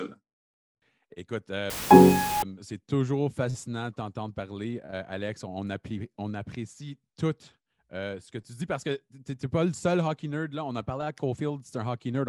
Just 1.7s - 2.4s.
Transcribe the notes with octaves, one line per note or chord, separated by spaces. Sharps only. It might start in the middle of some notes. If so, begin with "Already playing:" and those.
F#2 C#3 F#3 B3 G#5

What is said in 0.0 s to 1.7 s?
là. Écoute,